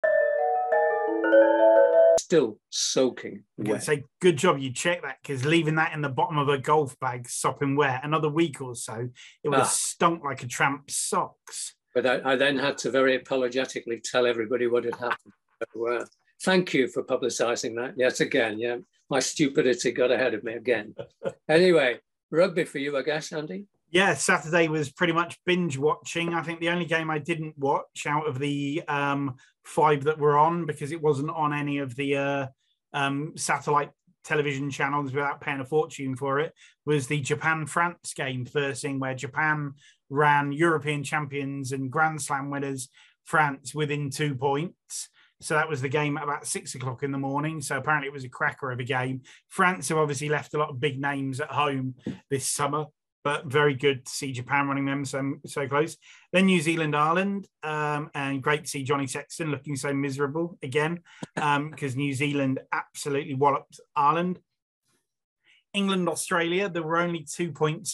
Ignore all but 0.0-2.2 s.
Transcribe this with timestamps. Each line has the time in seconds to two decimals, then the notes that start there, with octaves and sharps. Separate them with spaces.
0.04 D5 D#5
0.21 A#4
0.39 F#5
0.55 A#4
0.72 D#5 G#5
0.90 A4
1.08 E4
1.24 E4 C5
1.32 C#5
1.41 D5 A5
1.59 E5
1.76 B4 C#5
1.93 E5